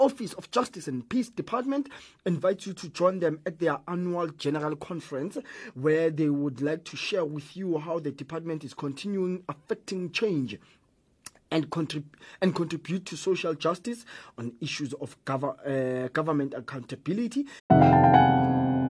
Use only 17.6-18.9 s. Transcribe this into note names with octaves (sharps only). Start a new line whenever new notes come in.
F2 C3 D#3 E5 F#5
F5 G5
G5 A5
F5 G5
F#5 G#5